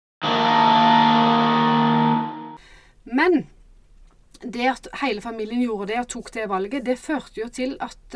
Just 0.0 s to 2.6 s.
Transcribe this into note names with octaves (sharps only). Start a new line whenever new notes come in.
D#3 A#3 D4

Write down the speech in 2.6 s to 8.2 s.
Men det at hele familien gjorde det og tok det valget, det førte jo til at